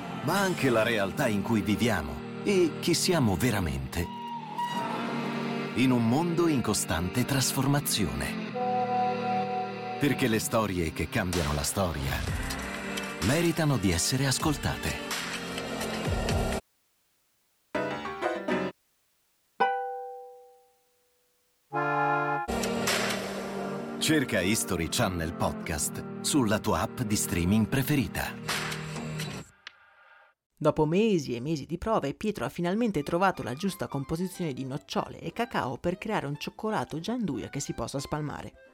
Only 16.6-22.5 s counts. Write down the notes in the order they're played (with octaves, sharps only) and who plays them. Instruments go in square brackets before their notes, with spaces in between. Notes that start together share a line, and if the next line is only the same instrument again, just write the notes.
[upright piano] G2 C#3 D#4 B4 E5
D2
D#2 G4 C#6
E4 F4 B4 C5 D#5 F#5
G3
F#2 C#3 F#3 G3 C4 D#4
[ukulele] B4 G5 B5
[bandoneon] D3 [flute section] F4 G#5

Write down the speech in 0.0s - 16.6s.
ma anche la realtà in cui viviamo e chi siamo veramente. In un mondo in costante trasformazione. Perché le storie che cambiano la storia meritano di essere ascoltate.